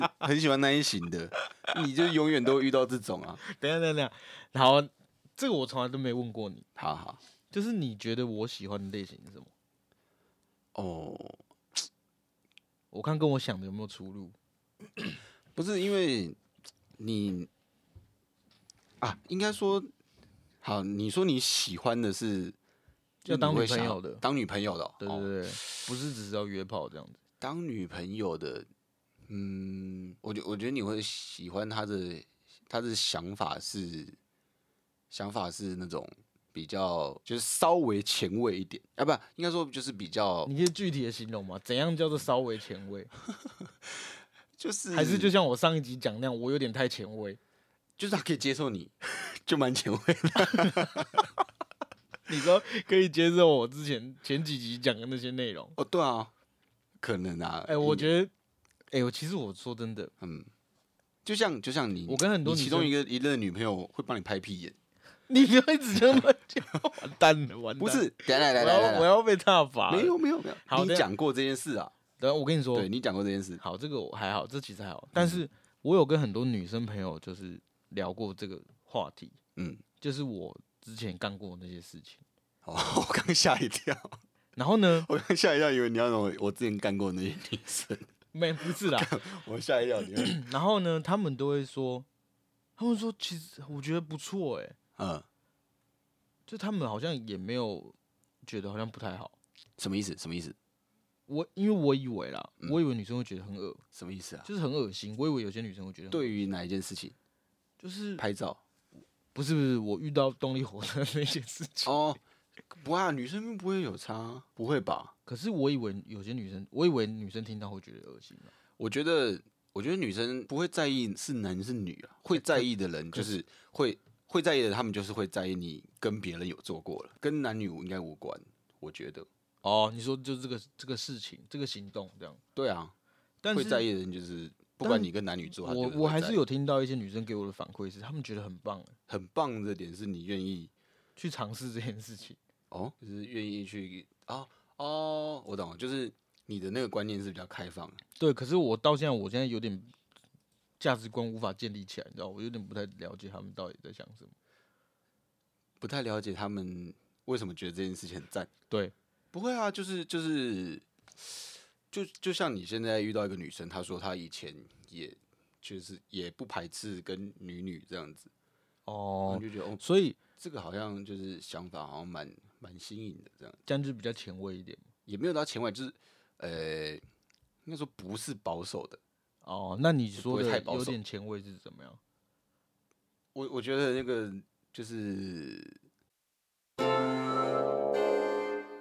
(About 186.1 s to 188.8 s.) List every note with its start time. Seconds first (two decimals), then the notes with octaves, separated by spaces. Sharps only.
186.79 C3 C4 A4 F5 E6
187.30 C#2
187.94 D4 F#4 G#4 C5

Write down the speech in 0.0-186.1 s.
很喜欢那一型的，你就永远都遇到这种啊。等下等下，等一下好，这个我从来都没问过你，好好就是你觉得我喜欢的类型是什么？哦，我看跟我想的有没有出入？不是因为你啊，应该说好，你说你喜欢的是要当女朋友的当女朋友的对对对，不是只是要约炮这样子。当女朋友的，嗯，我觉我觉得你会喜欢他的，他的想法是想法是那种比较就是稍微前卫一点，啊，不，应该说就是比较你可以具体的形容吗？怎样叫做稍微前卫？就是还是就像我上一集讲那样，我有点太前卫？就是他可以接受你，就蛮前卫的你说可以接受我之前前几集讲的那些内容？哦，对啊，可能啊，哎、我得觉得，哎、我其实我说真的，嗯，就像就像你，我跟很多其中一个一任女朋友会帮你拍屁眼，你不要一直这样乱讲，完蛋了，完蛋了！不是，来来来要我要被踏伐了。没有没有没有，你讲过这件事啊，等下我跟你说，对你讲过这件事，好，这个我还好，这其实还好。但是我有跟很多女生朋友就是聊过这个话题，嗯，就是我之前干过那些事情。哦， 我刚吓一跳。然后呢，我刚吓一跳，以为你要让我我之前干过那些女生，没不是啦，我吓一跳。然后呢，他们都会说，他们说其实我觉得不错哎、嗯，就他们好像也没有觉得好像不太好。什么意思？什么意思？我因为我以为啦，我以为女生会觉得很恶，什么意思啊？就是很恶心。我以为有些女生会觉得，，对于哪一件事情？就是拍照不是不是我遇到动力火车那件事情。哦，不啊，女生不会有差，不会吧？可是我以为有些女生，我以为女生听到会觉得恶心啊我觉得，我觉得女生不会在意是男是女啊，会在意的人就是会会在意的，他们就是会在意你跟别人有做过了，跟男女应该无关。我觉得，哦，你说就这个这个事情，这个行动这样，对啊，但是会在意的人就是不管你跟男女做，他我就是会我还是有听到一些女生给我的反馈是，她们觉得很棒，很棒的点是你愿意去尝试这件事情。哦，就是愿意去哦哦，我懂了，就是你的那个观念是比较开放的。对，可是我到现在，我现在有点价值观无法建立起来，你知道，我有点不太了解他们到底在想什么。不太了解他们为什么觉得这件事情很赞。对，不会啊，就是就是，就就像你现在遇到一个女生，她说她以前也就是也不排斥跟女女这样子，哦，就觉得哦，所以这个好像就是想法好像蛮蛮新颖的，这样这样就比较前卫一点。也没有到前卫，就是呃，应该说不是保守的。哦，那你说的不会太保守有点前卫是怎么样？我我觉得那个就是